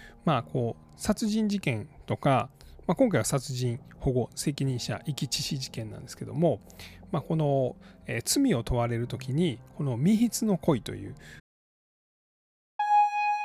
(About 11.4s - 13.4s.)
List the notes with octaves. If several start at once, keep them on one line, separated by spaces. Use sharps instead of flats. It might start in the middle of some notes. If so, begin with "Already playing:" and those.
G#5